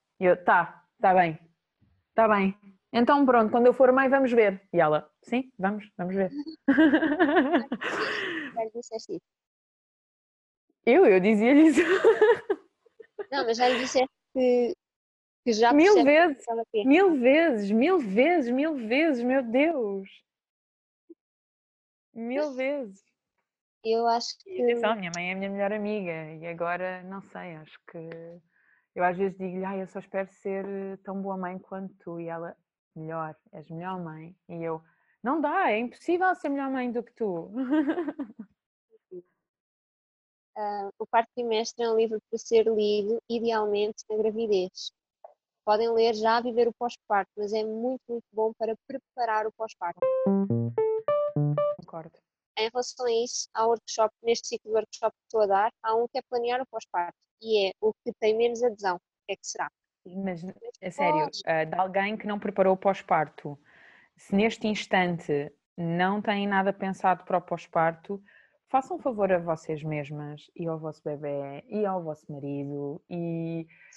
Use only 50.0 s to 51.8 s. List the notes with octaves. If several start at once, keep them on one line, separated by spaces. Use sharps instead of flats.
C5
G3
A#2
A4
D5
D3
D5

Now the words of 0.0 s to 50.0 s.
E eu, tá, tá bem, tá bem. Então pronto, quando eu for mãe vamos ver. E ela, sim, vamos, vamos ver. Já lhe disseste isso? Eu, eu dizia-lhe isso. Não, mas já lhe disseste que, que já Mil vezes, mil vezes, mil vezes, mil vezes, meu Deus. Mil vezes. Eu acho que. Atenção, minha mãe é a minha melhor amiga e agora não sei, acho que eu às vezes digo-lhe, ah, eu só espero ser tão boa mãe quanto tu e ela, melhor, és melhor mãe. E eu, não dá, é impossível ser melhor mãe do que tu. Uh, o quarto trimestre é um livro para ser lido, idealmente, na gravidez. Podem ler já viver o pós-parto, mas é muito, muito bom para preparar o pós-parto.